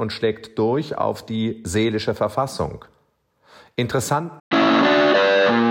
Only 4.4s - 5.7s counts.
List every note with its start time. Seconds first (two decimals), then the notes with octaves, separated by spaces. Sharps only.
4.53 A#2 A#3 C#4 E4
4.83 D4 F#4
5.14 B4 D5
5.46 A#2 A#3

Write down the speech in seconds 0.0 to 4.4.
und schlägt durch auf die seelische Verfassung. Interessant